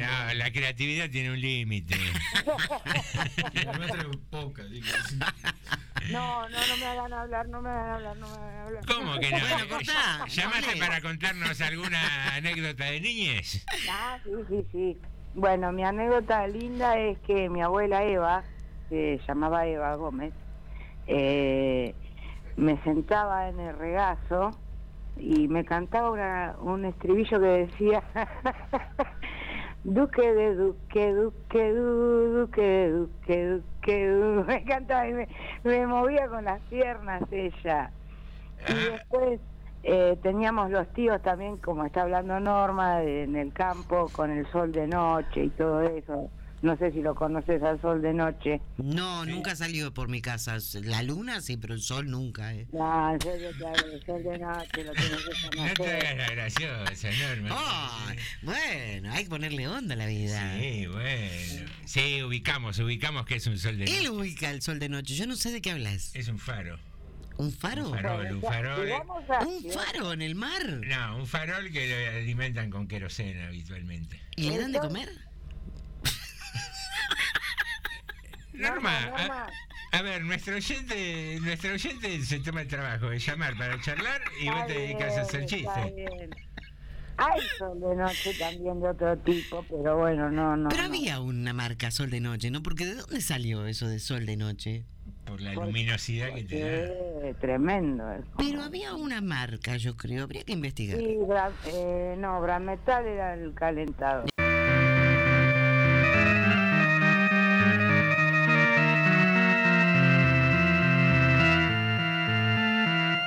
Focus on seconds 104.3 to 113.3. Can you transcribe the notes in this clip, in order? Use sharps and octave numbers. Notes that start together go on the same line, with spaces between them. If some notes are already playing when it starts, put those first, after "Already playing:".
E2 D5
C3
E2
C3
C3
E2
D#5
G#2 E5
D#5
E5
G3
F5
E5
D#3
D#5
G3 D#5
G3
G#2
D#5
D#3 D5
D#5
D#3
D#5
A#3 D#5
D5
D#3 E5
F#3
A#3
F3
C3
E2
F3
C3
E2
E3 F5
A2
E3
A2
A3
E3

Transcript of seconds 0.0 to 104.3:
No, la creatividad tiene un límite. poca, No, no, no me hagan hablar, no me hagan hablar, no me hagan hablar. ¿Cómo que no? Bueno, cortá. ¿Llamaste para contarnos alguna anécdota de niñez? Ah, sí, sí, sí. Bueno, mi anécdota linda es que mi abuela Eva, que se llamaba Eva Gómez, eh, me sentaba en el regazo y me cantaba una- un estribillo que decía Duque de Duque, Duque, du, Duque, Duque, Duque, du". Me cantaba y me, me movía con las piernas ella. Y después eh, teníamos los tíos también, como está hablando Norma, de- en el campo con el sol de noche y todo eso. No sé si lo conoces al sol de noche. No, nunca salió por mi casa. La luna sí, pero el sol nunca. Eh. No, en serio, claro, el sol de noche lo tienes que No te conocer. hagas la graciosa, Norma. Ay, bueno, hay que ponerle onda a la vida. Sí, bueno. Sí, ubicamos, ubicamos que es un sol de Él noche. ubica el sol de noche. Yo no sé de qué hablas. Es un faro. ¿Un faro? Un farol, un farol. A- ¿Un faro en el mar? No, un farol que lo alimentan con queroseno habitualmente. ¿Y le dan de comer? Norma, Norma. a, a ver, nuestro oyente, nuestro oyente se toma el trabajo de llamar para charlar y vos te dedicas a hacer chistes. Hay sol de noche también de otro tipo, pero bueno, no, no. Pero no. había una marca Sol de Noche, ¿no? Porque ¿de dónde salió eso de Sol de Noche? Por la luminosidad que te da. Eh, tremendo. Pero había una marca, yo creo, habría que investigar. Sí, Bra- eh, no, Brametal era el calentador.